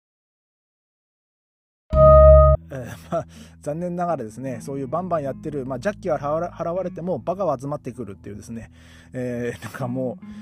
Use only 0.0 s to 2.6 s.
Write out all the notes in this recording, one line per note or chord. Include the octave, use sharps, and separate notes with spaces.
C#2 D#5